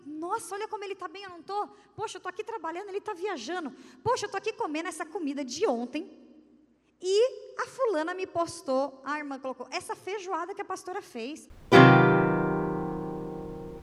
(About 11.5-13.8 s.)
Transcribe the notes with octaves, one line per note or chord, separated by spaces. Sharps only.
C3 D#3 F#3 F4 G4 B4